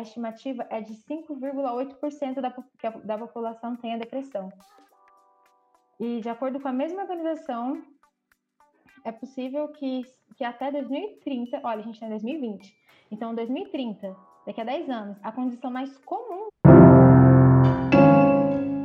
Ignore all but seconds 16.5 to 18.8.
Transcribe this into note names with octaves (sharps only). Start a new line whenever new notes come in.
C2 F2 C3
G#1 C#4 E7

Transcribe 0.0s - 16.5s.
estimativa é de 5,8% da, da população tem a depressão. E, de acordo com a mesma organização, é possível que, que até 2030, olha, a gente está em 2020, então 2030, daqui a 10 anos, a condição mais comum